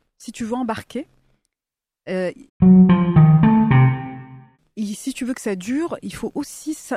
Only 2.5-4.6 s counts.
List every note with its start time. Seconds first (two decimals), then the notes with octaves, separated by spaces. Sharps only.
2.62 F#3
2.89 F3
3.16 D#3
3.43 A3
3.71 C3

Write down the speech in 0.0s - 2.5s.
si tu veux embarquer, euh,